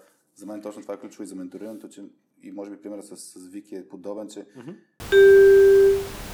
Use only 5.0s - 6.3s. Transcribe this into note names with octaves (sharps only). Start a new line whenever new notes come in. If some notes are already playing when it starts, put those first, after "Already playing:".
G4